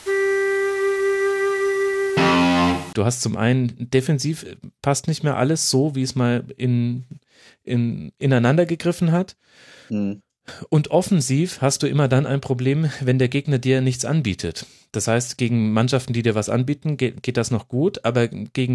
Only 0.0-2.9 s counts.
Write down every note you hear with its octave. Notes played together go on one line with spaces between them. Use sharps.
G4
F2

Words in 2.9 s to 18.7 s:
Du hast zum einen defensiv passt nicht mehr alles so, wie es mal in, in, ineinander gegriffen hat. Mhm. Und offensiv hast du immer dann ein Problem, wenn der Gegner dir nichts anbietet. Das heißt, gegen Mannschaften, die dir was anbieten, geht, geht das noch gut, aber gegen